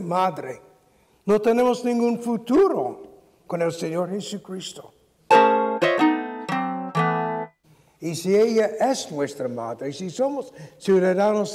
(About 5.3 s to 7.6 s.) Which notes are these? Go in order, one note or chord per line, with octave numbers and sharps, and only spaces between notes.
A3 C#4 G#4 A#4 C5 A5
F4 C5 C#5 D#5 E5
A3 B3 D#4
F#3 C4
E3 A3 B3